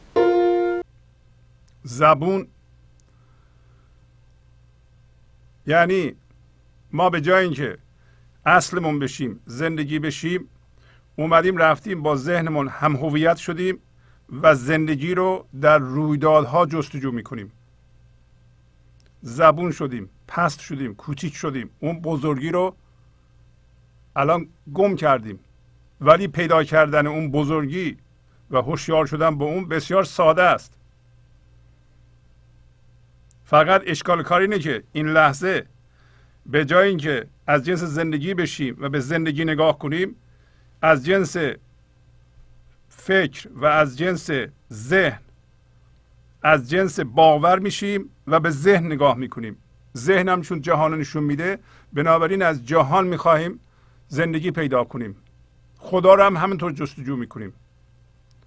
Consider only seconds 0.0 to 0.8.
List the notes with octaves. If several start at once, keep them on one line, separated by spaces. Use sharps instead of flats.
F4 A#4